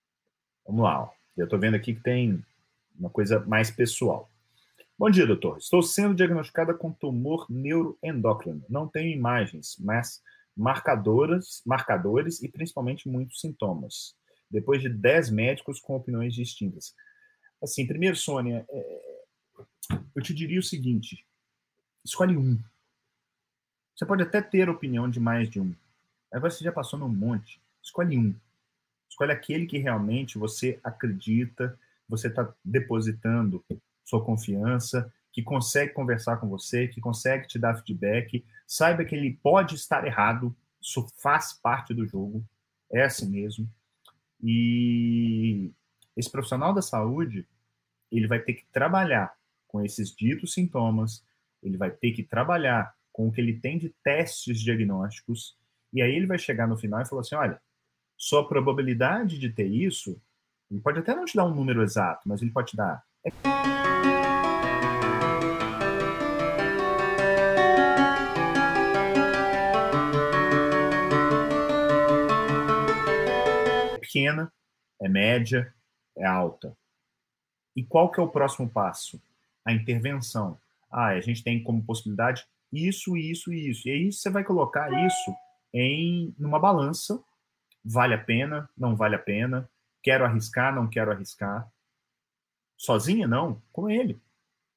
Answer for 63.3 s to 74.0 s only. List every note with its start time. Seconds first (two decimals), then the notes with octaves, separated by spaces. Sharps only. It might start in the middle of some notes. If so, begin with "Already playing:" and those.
63.45 C#4
63.64 C#4
63.84 F#3
64.03 C#4
64.23 F#3
64.44 E4
64.63 B2
64.82 B2
65.02 A2
65.21 E3
65.41 E3
65.60 A2
65.81 G3
66.00 E3
66.20 D4
66.39 E3
66.58 G3
66.79 F#4
66.99 G3
67.18 G3
67.37 G3
67.57 F#4
67.77 C#4
67.97 C#4
68.16 G4
68.35 E3
68.55 C#4
68.75 G4
68.94 G3
69.15 C#4
69.33 G4
69.53 G3
69.74 A3
69.92 D3
70.13 D3
70.32 F#3
70.51 D3
70.72 F#3
70.91 F#3
71.11 D3
71.31 A3
71.50 D4
71.69 D4
71.89 D3
72.08 D3
72.29 A3
72.48 D3
72.68 A3
72.88 A4
73.07 G3
73.27 B3
73.46 A4
73.66 B3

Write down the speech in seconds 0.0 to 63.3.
vamos lá. Ó. Eu estou vendo aqui que tem uma coisa mais pessoal. Bom dia, doutor. Estou sendo diagnosticada com tumor neuroendócrino. Não tenho imagens, mas marcadoras, marcadores e principalmente muitos sintomas. Depois de 10 médicos com opiniões distintas. Assim, primeiro, Sônia, é, eu te diria o seguinte: escolhe um. Você pode até ter opinião de mais de um. Agora você já passou num monte. Escolhe um. Escolhe aquele que realmente você acredita, você está depositando sua confiança, que consegue conversar com você, que consegue te dar feedback. Saiba que ele pode estar errado, isso faz parte do jogo, é assim mesmo. E esse profissional da saúde, ele vai ter que trabalhar com esses ditos sintomas, ele vai ter que trabalhar com o que ele tem de testes diagnósticos, e aí ele vai chegar no final e falar assim: olha, sua probabilidade de ter isso, ele pode até não te dar um número exato, mas ele pode te dar, é